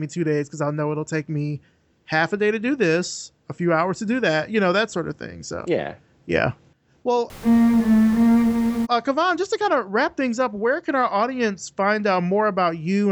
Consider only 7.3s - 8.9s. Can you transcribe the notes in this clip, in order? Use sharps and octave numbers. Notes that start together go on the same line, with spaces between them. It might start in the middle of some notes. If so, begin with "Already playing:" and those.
A#3
A3
A#3
A#3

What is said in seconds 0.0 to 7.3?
me two days because I'll know it'll take me half a day to do this, a few hours to do that, you know, that sort of thing. So, yeah. Yeah. Well,